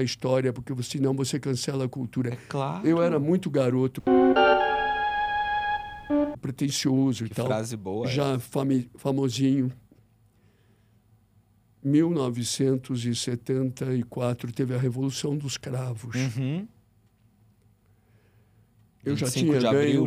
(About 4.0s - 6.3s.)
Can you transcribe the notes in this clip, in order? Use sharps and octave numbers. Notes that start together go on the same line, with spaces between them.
C4 F#4
A4 D5 G5 F6
G#5
D4